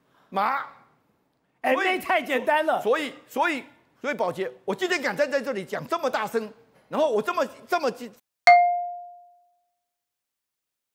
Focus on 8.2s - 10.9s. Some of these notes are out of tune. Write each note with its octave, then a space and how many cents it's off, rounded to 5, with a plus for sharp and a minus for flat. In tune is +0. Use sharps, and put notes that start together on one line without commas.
F5 +15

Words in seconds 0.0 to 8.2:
马。M A 太简单了。所以所以所以宝杰，我今天敢站在这里讲这么大声，然后我这么这么